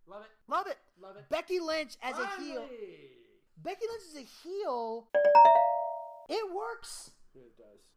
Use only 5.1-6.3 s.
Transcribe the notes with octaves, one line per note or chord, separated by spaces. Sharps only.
D5
D5
A#5
E5
F5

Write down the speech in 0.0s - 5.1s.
Love it. Love it. Love it. Becky Lynch as a heel. Becky Lynch is a heel.